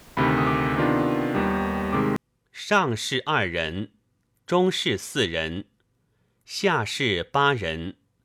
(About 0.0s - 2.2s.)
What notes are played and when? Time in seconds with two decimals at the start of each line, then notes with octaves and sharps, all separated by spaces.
0.17 D2 C3 D#3 B5
0.38 D#6
0.47 D6
0.76 C3 D#3 B3 D4 F4
1.34 D#2 D#3 G3 B3 D#4
1.93 C3 D#3 G#3 D6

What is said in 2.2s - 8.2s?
上士二人，中士四人，下士八人，